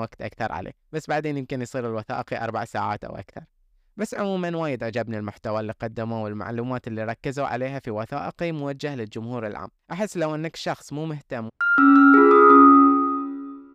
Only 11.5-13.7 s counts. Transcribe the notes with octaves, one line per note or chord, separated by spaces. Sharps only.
F6
C#4 E6
F6
F4 G#4 E6
D#6
C#4 D#6